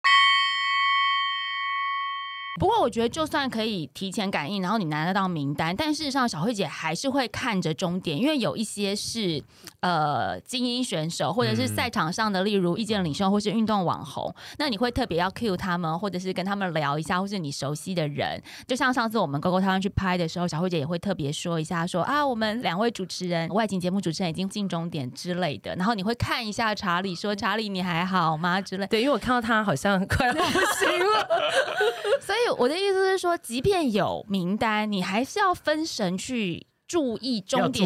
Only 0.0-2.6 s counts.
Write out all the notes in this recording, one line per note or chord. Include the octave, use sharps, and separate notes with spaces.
C#6 A#6 B6 C#7 G7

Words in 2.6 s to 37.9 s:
不过我觉得，就算可以提前感应，然后你拿得到名单，但事实上，小慧姐还是会看着终点，因为有一些是 呃精英选手，或者是赛场上的，例如意见领袖或是运动网红，那你会特别要 cue 他们，或者是跟他们聊一下，或是你熟悉的人。就像上次我们 GoGo 台湾去拍的时候，小慧姐也会特别说一下说啊，我们两位主持人，外景节目主持人已经进终点之类的，然后你会看一下查理，说查理你还好吗之类。对，因为我看到他好像快要不行了。所以我的意思是说，即便有名单，你还是要分神去注意要终点线。